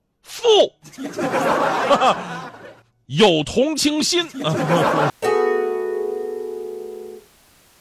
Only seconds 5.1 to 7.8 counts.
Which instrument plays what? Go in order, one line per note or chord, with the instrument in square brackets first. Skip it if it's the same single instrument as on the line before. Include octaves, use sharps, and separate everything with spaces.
[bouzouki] A3 B3 F#4 G#4